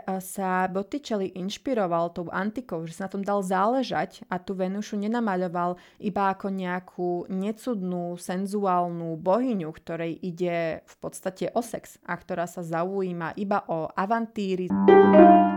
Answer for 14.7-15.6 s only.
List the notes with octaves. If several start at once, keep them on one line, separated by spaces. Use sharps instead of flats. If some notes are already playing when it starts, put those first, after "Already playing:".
Already playing: G2
G4
G2
D#4
F4